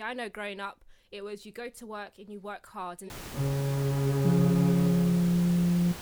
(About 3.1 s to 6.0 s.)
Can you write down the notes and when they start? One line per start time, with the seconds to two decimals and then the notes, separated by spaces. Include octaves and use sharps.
3.33 C#3
4.25 F3